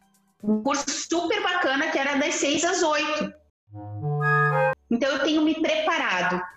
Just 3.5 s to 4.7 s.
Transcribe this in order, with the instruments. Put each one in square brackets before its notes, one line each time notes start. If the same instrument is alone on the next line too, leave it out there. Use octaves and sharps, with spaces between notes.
[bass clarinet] G#2
D3
[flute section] A4 D#6 G#6
A#4 C5 G#5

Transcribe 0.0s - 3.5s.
Um curso super bacana que era das seis às oito.